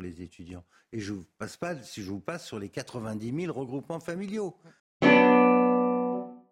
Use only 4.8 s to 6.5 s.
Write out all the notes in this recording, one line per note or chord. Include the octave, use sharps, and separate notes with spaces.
F#3 B3 D4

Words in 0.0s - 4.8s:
les étudiants? Et je vous passe pas, si je vous passe sur les 90 000 regroupements familiaux.